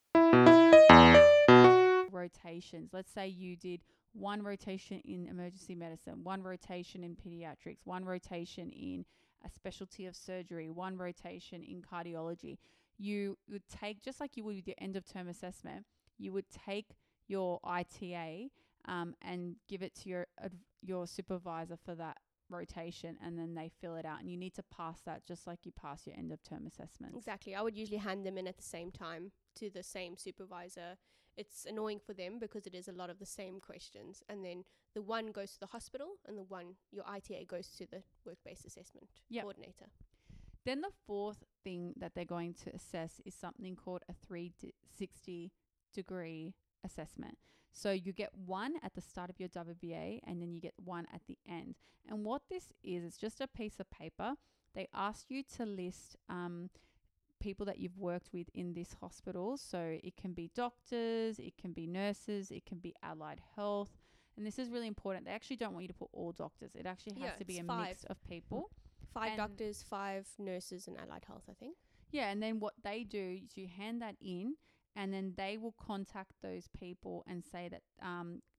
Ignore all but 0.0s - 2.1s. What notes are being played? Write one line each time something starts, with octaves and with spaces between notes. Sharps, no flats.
E4
B2
E4
D#5
E2
D5
B2
F#4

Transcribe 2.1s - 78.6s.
rotations, let's say you did one rotation in emergency medicine, one rotation in pediatrics, one rotation in a specialty of surgery, one rotation in cardiology, you would take, just like you would with your end of term assessment, you would take your ITA um, and give it to your your supervisor for that rotation, and then they fill it out. And you need to pass that just like you pass your end of term assessment Exactly. I would usually hand them in at the same time to the same supervisor. It's annoying for them because it is a lot of the same questions. And then the one goes to the hospital and the one, your ITA, goes to the work based assessment Yep. coordinator. Then the fourth thing that they're going to assess is something called a 360 degree assessment. So you get one at the start of your WBA and then you get one at the end. And what this is, it's just a piece of paper. They ask you to list um, people that you've worked with in this hospital. So it can be doctors, it can be nurses, it can be allied health. And this is really important. They actually don't want you to put all doctors. It actually has Yeah, to be a five. mix of people. Five And- doctors, five nurses, and allied health, I think. Yeah, and then what they do is you hand that in, and then they will contact those people and say that, um,